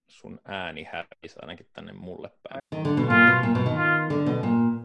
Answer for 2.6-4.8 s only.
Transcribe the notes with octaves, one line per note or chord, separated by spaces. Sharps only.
D#3
D3
B2
A#2 F4
B2
A#2
B2
D#3
F4
D3
B2
A#2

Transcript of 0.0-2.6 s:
sun ääni hävisi ainakin tänne mulle päin.